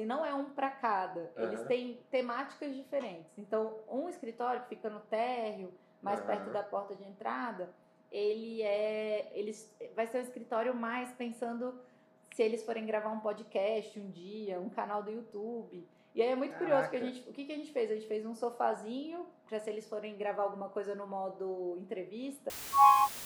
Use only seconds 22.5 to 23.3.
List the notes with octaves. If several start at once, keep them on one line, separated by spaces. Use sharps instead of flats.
G#5 C6 C#6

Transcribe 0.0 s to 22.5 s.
E não é um para cada. Uhum. Eles têm temáticas diferentes. Então, um escritório que fica no térreo, mais uhum. perto da porta de entrada, ele é. Eles, vai ser um escritório mais pensando se eles forem gravar um podcast um dia, um canal do YouTube. E aí é muito curioso que a gente, o que, que a gente fez? A gente fez um sofazinho para se eles forem gravar alguma coisa no modo entrevista